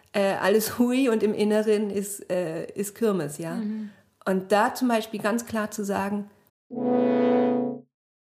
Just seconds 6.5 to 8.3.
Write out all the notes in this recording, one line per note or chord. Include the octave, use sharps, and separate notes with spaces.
A2 C#3 A3 B3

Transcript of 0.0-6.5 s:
äh, alles hui und im Inneren ist, äh, ist Kirmes, ja. Mhm. Und da zum Beispiel ganz klar zu sagen,